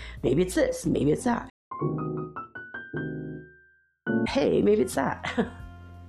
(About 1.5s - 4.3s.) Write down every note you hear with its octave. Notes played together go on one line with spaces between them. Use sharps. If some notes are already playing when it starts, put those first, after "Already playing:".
C6
D2 C3 D#3 F#3 B3 C#6
D#6
D#6
E6
F#6
G6
D2 C3 D#3 G6
A#2 F3 A3 C#4 F#6